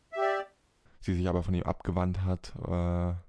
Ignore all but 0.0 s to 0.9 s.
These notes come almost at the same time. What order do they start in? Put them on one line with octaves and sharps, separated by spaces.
E5 G4 D5